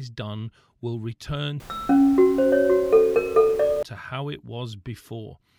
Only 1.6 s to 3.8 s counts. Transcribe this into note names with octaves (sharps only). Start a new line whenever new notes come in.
E6
C#4
F#4
C5
C#5
F#4
A4
A#4
A4
D5